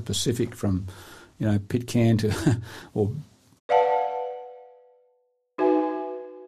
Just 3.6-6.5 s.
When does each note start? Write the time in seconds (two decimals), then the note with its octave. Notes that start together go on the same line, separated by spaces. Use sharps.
3.69 B4 D5 F5 F#5 A5
5.58 D#4 F#4 B4 E5 G#5